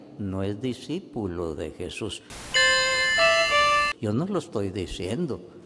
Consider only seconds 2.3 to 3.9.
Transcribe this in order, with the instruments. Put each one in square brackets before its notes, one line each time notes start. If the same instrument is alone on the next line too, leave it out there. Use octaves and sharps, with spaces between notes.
[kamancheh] C5 [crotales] A6 C7 F#7
[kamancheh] E5 [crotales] D6 A6 E7
[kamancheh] D5